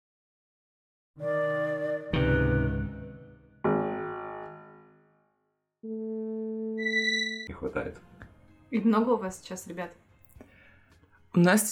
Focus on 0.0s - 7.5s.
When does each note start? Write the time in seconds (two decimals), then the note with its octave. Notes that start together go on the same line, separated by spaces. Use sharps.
1.21 D#3 D5
2.13 C#2 G#2 C3 D#3 B4
3.64 G#1
5.84 A3
6.77 B6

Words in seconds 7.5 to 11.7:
не хватает. И много у вас сейчас ребят? У нас